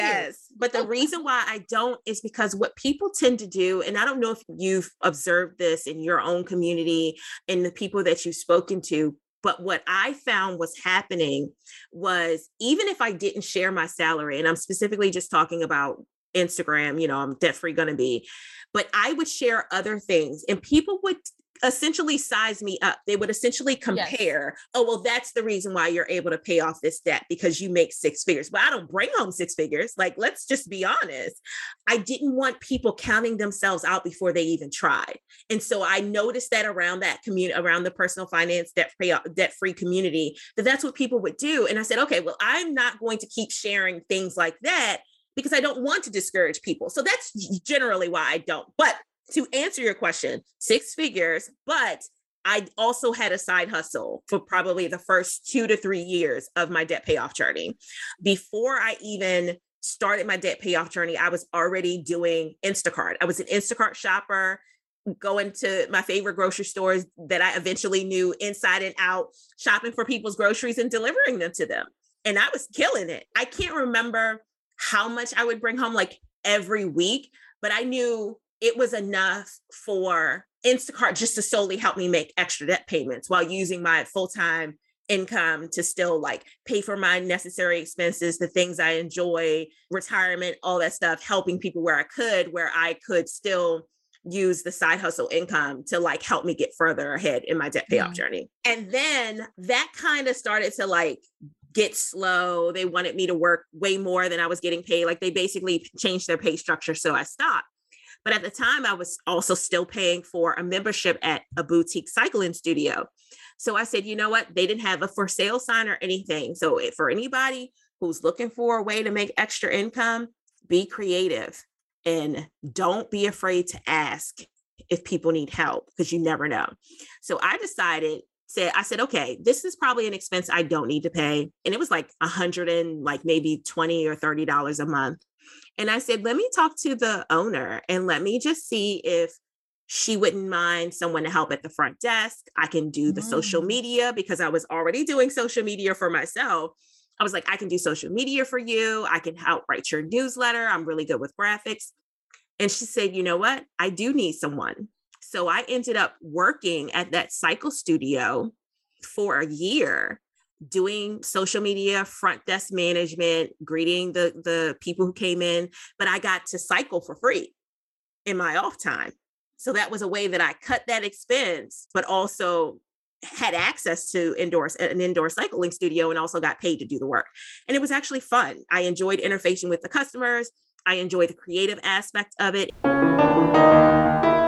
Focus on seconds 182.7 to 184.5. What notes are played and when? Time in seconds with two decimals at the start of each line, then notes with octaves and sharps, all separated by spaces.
182.84 C#3 C#4
183.02 E3
183.19 D#2 D4
183.37 E3
183.53 D#2 D#4
183.72 D#2
183.89 D#2
184.05 D#2
184.23 E4